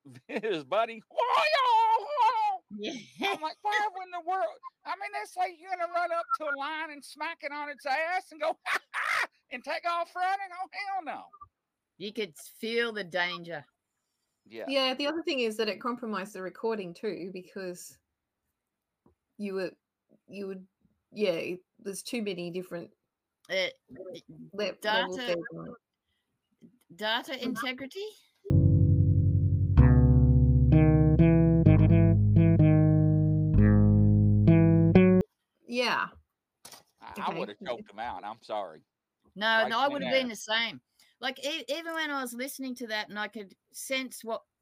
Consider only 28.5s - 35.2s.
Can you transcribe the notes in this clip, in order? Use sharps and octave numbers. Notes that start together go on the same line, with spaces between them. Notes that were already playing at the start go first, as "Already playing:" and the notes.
Already playing: G#1 F#2 C#3 E3
C#2 B2
D#3
E3
G#1 G#2 D#3
D#3
E3
E3
D#3
G#1 G#2
E3
F#3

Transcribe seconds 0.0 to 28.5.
his buddy. Yeah. I'm like, why in the world? I mean, that's like you're gonna run up to a line and smack it on its ass and go and take off running. Oh hell no. You could feel the danger. Yeah. Yeah, the other thing is that it compromised the recording too because you were you would yeah, there's too many different It, le- Data- levels there on it. data integrity?